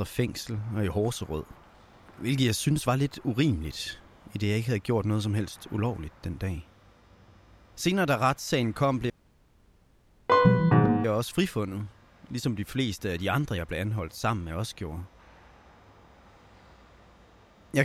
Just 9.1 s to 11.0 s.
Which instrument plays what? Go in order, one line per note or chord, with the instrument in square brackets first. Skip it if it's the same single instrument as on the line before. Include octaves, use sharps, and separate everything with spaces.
[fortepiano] B4 C6
[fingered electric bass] B2 F3 G3
E3
[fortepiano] G#2 [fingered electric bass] B2 D#3 F#3
[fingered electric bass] G#3 A#3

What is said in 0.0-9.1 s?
Fængsel og i Horserød, hvilket jeg synes var lidt urimeligt, i det jeg ikke havde gjort noget som helst ulovligt den dag. Senere da retssagen kom, blev